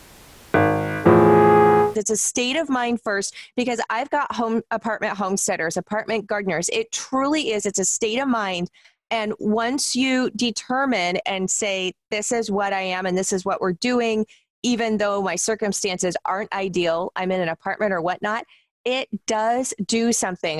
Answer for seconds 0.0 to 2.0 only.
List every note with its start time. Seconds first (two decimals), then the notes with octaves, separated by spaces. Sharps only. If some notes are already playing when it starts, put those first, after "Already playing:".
0.54 G#1
1.06 E2 A2 F3 G#4